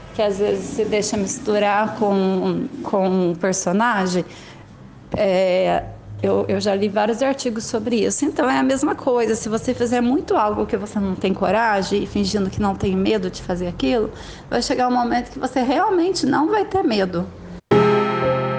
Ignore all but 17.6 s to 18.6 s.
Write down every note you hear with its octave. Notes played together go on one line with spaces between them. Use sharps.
C3 F3 G#3 G#4
C5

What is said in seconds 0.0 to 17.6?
que às vezes se deixa misturar com, com um personagem. É, eu, eu, já li vários artigos sobre isso. Então é a mesma coisa. Se você fizer muito algo que você não tem coragem, fingindo que não tem medo de fazer aquilo, vai chegar um momento que você realmente não vai ter medo.